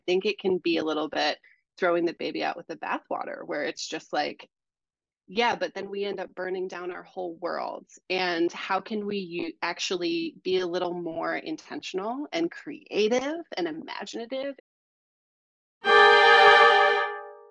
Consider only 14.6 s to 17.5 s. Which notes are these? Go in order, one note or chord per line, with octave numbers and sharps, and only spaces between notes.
G#4 A#4 D5 G5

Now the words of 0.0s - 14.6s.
think it can be a little bit throwing the baby out with the bathwater where it's just like yeah but then we end up burning down our whole world. And how can we u- actually be a little more intentional and creative and imaginative